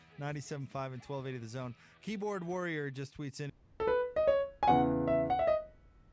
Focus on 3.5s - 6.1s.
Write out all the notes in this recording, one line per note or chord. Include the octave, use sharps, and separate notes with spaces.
A4
B4
D#5
C#5
G#5
E2 C#3 E3 F#5
E5
F#5
E5
D#5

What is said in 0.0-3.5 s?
97.5 and 1280 The Zone. Keyboard Warrior just tweets in.